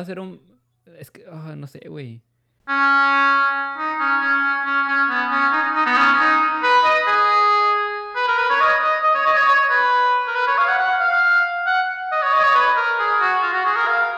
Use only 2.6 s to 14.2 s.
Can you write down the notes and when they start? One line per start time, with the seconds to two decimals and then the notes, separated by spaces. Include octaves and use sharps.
2.69 C#4
3.78 D#4
4.00 C#4
4.21 C#4
4.65 C#4
4.88 C#4
5.09 B3
5.31 C#4
5.52 D#4
5.75 D#4
5.86 B3
5.97 C#4
6.19 D#4
6.63 B4
6.84 D#5
7.07 G#4
8.16 B4
8.28 A#4
8.38 B4
8.50 C#5
8.61 D#5
8.82 D#5
9.03 D#5
9.15 C#5
9.26 D#5
9.37 C#5
9.47 C#5
9.70 B4
10.28 A#4
10.35 B4
10.47 C#5
10.58 F5
10.68 F#5
10.79 F#5
11.01 F5
11.67 F#5
12.12 D#5
12.22 C#5
12.33 D#5
12.43 C#5
12.55 B4
12.76 A#4
12.99 G#4
13.21 F#4
13.42 F4
13.53 F#4
13.65 G#4
13.76 A#4
13.87 F5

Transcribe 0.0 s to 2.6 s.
a ser un. Es que, ah, no sé, güey.